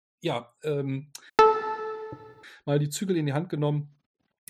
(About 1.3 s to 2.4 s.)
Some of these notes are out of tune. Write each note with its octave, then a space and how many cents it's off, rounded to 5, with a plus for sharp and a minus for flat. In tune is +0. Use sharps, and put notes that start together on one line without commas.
A4 -15